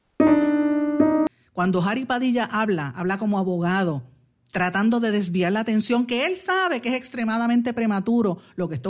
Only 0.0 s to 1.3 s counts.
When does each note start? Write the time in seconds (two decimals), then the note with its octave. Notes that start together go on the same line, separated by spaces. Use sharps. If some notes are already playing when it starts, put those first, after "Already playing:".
0.20 D#4
0.27 D4
1.00 D#4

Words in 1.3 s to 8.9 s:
Cuando Harry Padilla habla, habla como abogado, tratando de desviar la atención, que él sabe que es extremadamente prematuro lo que está